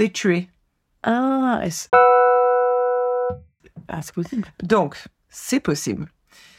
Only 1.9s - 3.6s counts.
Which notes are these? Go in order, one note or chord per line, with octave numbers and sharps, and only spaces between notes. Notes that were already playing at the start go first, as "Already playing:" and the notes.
B4 F#5 E6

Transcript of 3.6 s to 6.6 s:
ah, c'est possible. Donc, c'est possible.